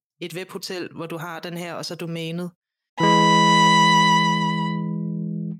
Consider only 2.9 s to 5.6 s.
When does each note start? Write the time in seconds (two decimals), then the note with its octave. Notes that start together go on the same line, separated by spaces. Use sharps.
3.00 E3 G#3 B5